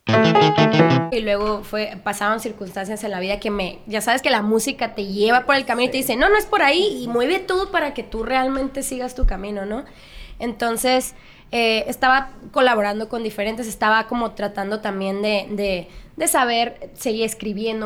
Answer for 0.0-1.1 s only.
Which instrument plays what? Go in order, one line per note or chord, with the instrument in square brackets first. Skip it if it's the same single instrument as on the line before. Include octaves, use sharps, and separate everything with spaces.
[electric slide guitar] A2
[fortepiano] A3
[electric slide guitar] E3
[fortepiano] G#4
[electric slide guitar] D#3
[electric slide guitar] D#3 [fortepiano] A3
[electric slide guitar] D#3
[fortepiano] E3
[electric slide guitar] C3